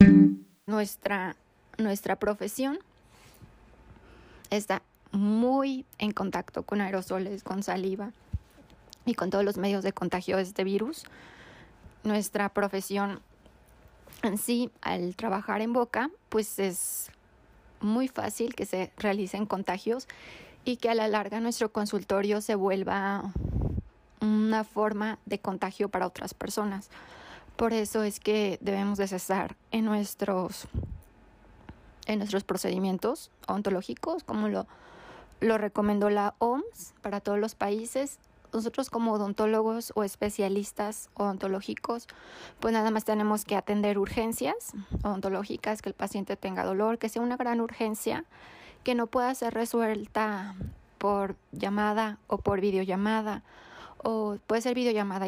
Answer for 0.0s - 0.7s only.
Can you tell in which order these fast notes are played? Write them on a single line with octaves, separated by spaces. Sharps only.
G3 F3 D4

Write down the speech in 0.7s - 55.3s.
nuestra, nuestra profesión está muy en contacto con aerosoles, con saliva y con todos los medios de contagio de este virus. Nuestra profesión en sí, al trabajar en boca, pues es muy fácil que se realicen contagios y que a la larga nuestro consultorio se vuelva una forma de contagio para otras personas. Por eso es que debemos de cesar en nuestros, en nuestros procedimientos ontológicos, como lo, lo recomendó la OMS para todos los países. Nosotros como odontólogos o especialistas odontológicos, pues nada más tenemos que atender urgencias odontológicas, que el paciente tenga dolor, que sea una gran urgencia, que no pueda ser resuelta por llamada o por videollamada o puede ser videollamada